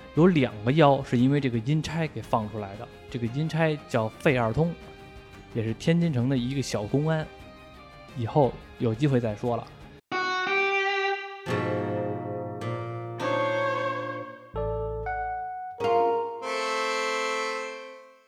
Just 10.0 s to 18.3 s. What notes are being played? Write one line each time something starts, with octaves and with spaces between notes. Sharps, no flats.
F#4
G4
G#2 B2 F3
A#2
D4 D#4 C5 C#5
A1 A4 D5
F#5
C#4 F4 G#4 A#4
A3 C4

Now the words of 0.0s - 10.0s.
有两个妖是因为这个阴差给放出来的。这个阴差叫费二通，也是天津城的一个小公安。以后有机会再说了。